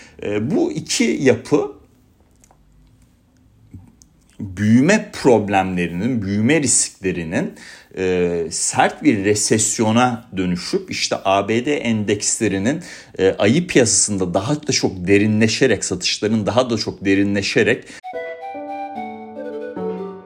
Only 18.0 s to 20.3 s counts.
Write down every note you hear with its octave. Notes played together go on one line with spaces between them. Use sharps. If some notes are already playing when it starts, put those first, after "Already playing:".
F#5
B4 E5
G5
D4
G5
A3 F#5
D4 C5
B4
A4
B4
F#3 A4
G4